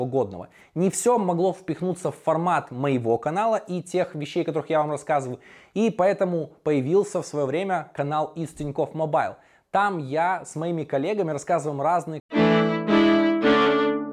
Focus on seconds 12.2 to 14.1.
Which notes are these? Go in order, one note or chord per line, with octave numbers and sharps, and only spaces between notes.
E3 A3 D4 E4
G#3 D4 E4
D3 A3 C#4 D4